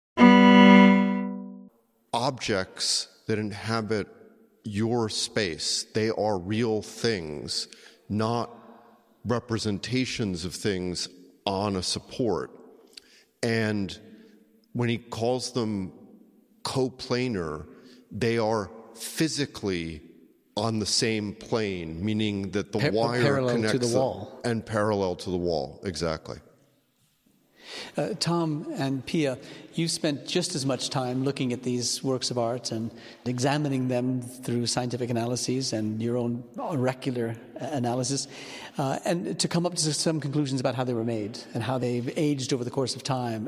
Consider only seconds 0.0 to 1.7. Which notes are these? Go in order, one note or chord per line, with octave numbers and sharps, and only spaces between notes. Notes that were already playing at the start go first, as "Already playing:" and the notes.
G3 B3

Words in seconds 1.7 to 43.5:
objects that inhabit your space. They are real things, not representations of things on a support. And when he calls them coplanar, they are physically on the same plane, meaning that the wire parallel connects to the wall and parallel to the wall. Exactly. Uh, Tom and Pia, you've spent just as much time looking at these works of art and examining them through scientific analyses and your own ocular analysis, uh, and to come up to some conclusions about how they were made and how they've aged over the course of time.